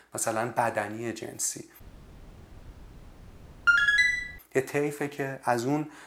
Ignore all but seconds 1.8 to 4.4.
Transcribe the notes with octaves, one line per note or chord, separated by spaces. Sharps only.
F6
G#6
G#6
B6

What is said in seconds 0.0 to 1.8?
مثلا بدنی جنسی.